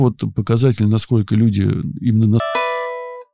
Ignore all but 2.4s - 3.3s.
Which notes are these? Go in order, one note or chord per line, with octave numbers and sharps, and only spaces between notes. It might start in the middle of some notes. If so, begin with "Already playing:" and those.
Already playing: D5 E5
B4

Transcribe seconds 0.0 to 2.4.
вот показатель, насколько люди именно на